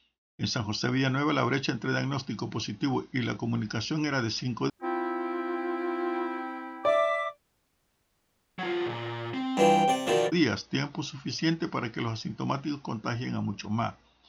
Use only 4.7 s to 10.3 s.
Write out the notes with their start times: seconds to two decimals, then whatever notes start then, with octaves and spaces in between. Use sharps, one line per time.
4.82 C4 E4 F4 G5
6.85 D5 E5 D6
8.59 F#3 F4
8.86 G2 A#2
9.34 C4
9.57 G2 E3 F3 G5
9.88 C3 D5
10.07 B1 B2 D#3 F3 D5